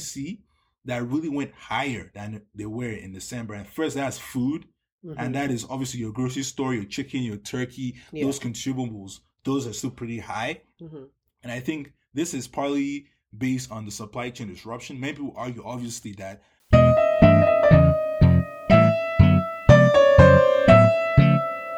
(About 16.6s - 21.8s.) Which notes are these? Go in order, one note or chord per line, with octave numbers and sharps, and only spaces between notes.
E2 B2 G#3 D#5
E5
G2 E3 A3 D4 E5
D#5
E5
D5
E2 C#3 E3 D#5
F2 C3 F3
A2 E3 G3 E5
F#2 D3 F#3 B3
C3 F3 G#3 B3 D5
C#5
F2 C#3 F#3 C5
A2 F#3 B3 E5
C#3 F3 A3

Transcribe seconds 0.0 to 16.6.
see that really went higher than they were in December. And first, that's food. Mm-hmm. And that is obviously your grocery store, your chicken, your turkey, yeah. those consumables. Those are still pretty high. Mm-hmm. And I think this is partly based on the supply chain disruption. Many people argue, obviously, that